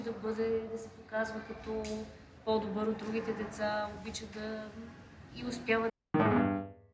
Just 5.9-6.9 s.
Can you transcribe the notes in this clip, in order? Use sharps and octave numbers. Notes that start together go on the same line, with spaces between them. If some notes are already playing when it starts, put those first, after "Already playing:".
D#3
A2
G#2
E2
G2